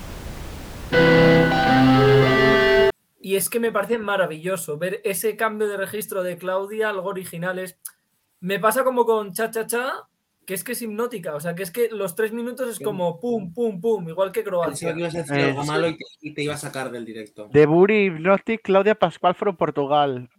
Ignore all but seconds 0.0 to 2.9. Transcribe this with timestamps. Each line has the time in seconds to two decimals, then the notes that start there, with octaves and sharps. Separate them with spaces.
0.93 C3 E3 B4
1.52 A2 G5
1.67 C3 C4
1.95 G#4
2.22 G4 A4 E5